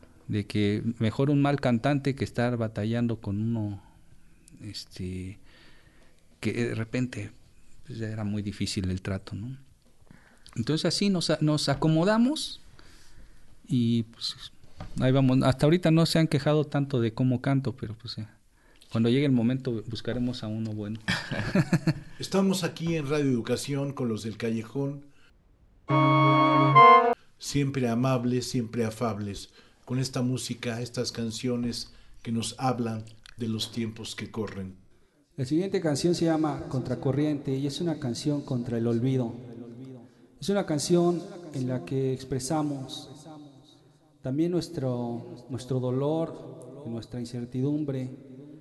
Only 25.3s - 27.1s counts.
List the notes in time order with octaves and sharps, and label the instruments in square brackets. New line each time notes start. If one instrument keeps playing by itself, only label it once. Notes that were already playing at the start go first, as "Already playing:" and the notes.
[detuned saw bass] C#3 [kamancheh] D#4 C#6
[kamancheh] A#3 B3 [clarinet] C6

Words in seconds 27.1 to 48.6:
siempre amables, siempre afables, con esta música, estas canciones que nos hablan de los tiempos que corren. La siguiente canción se llama Contracorriente y es una canción contra el olvido. Es una canción en la que expresamos también nuestro, nuestro dolor, y nuestra incertidumbre,